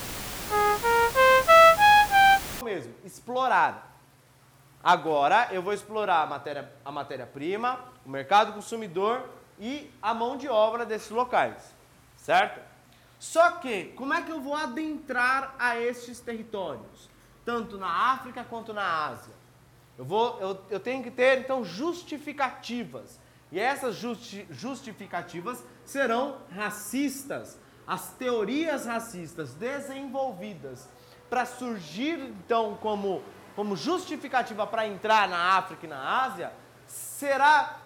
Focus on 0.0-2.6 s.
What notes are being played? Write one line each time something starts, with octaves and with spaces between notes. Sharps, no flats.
G#4
A#4
C5
E5
G#5
G5